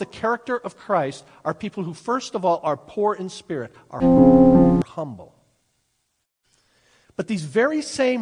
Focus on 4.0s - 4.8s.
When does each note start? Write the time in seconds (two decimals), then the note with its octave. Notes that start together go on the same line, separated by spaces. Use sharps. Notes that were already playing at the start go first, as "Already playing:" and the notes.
Already playing: F3 C4
4.17 C#3
4.55 F3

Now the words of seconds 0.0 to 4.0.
character of Christ are people who, first of all, are poor in spirit, are